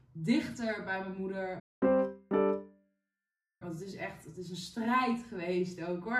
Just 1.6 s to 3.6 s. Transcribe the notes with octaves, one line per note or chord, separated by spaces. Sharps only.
G3 C4 G4 C5
G3 D4 A4 D5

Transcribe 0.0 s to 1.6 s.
dichter bij mijn moeder.